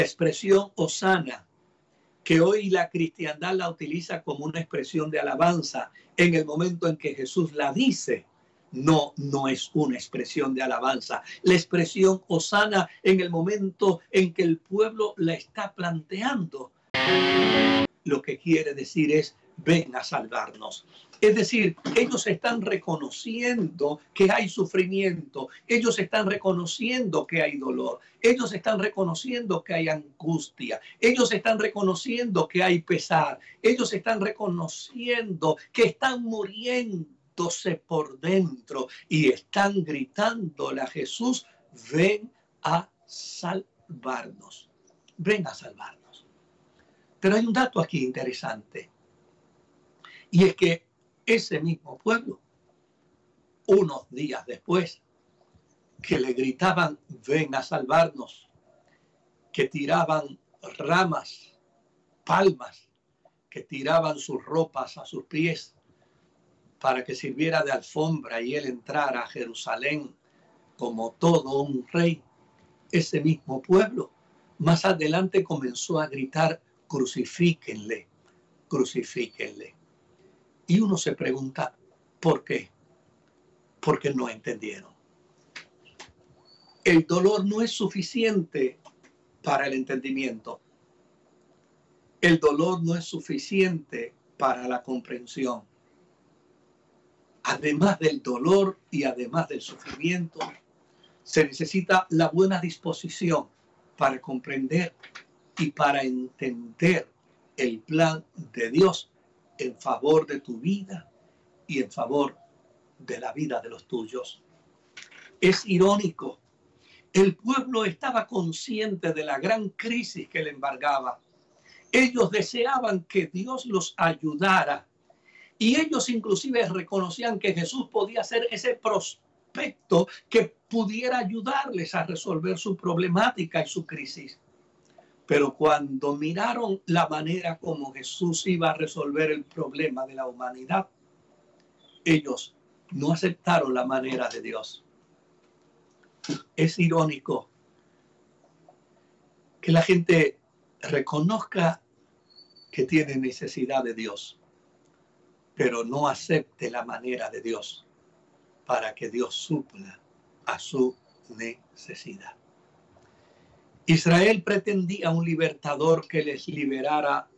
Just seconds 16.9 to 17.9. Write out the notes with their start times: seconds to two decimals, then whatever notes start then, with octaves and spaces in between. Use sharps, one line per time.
16.95 C3
17.07 C#3 F#3
17.31 F#3
17.42 A2
17.54 C#4